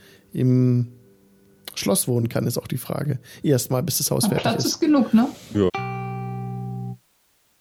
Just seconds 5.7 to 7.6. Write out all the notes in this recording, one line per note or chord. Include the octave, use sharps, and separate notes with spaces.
B1 G4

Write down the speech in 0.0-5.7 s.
im Schloss wohnen kann, ist auch die Frage. Erstmal, bis das Haus Aber fertig Platz ist. ist genug, ne? Ja.